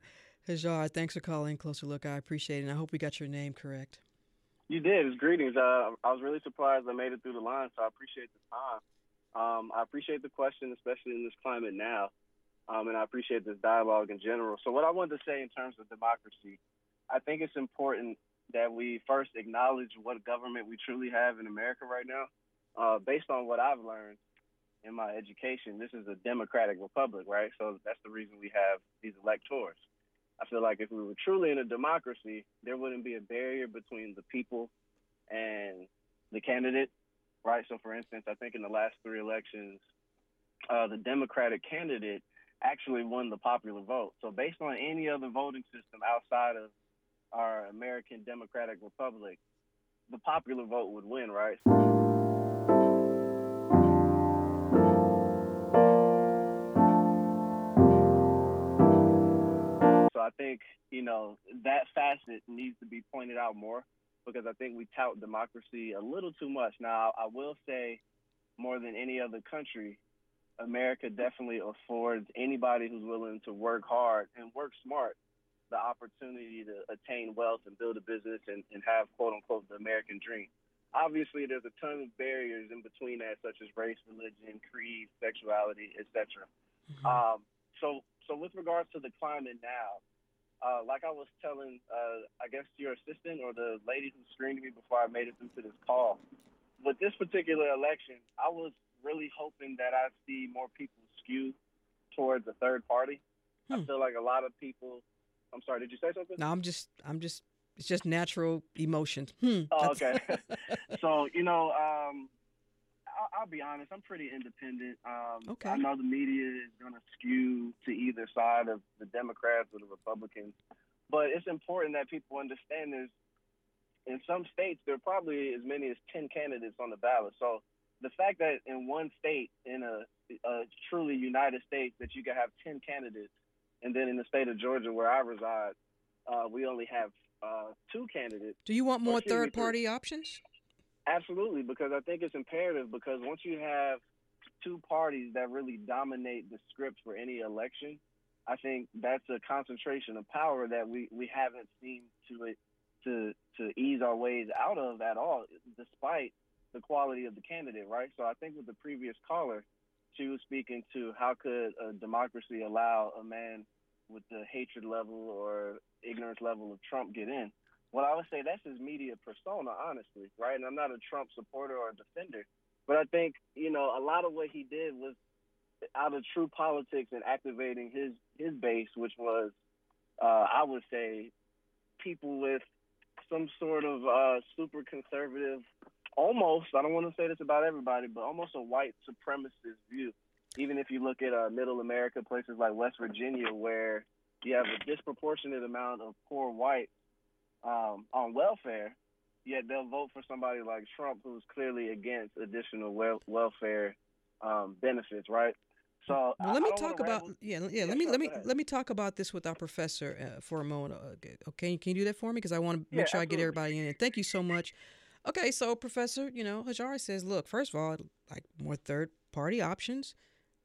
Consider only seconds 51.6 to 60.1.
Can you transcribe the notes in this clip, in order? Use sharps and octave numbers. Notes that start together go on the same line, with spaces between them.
A2 G3 A#3 D4 F4
G3 C4 E4 A4
F2 D3 G3 D4 F4
G2 F3 A#3 E4 A4
F3 A#3 F4 A#4 D5
F3 A3 D4
F2 C3 G3 A#3 F4
G2 E3 A#3 E4 G4
F3 A#3 D4 F4